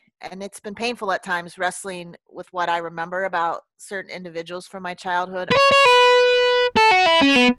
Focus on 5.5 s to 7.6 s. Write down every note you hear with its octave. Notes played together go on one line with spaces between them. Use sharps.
B4
C#5
C#5
B4
A4
F#4
E4
C#4
B3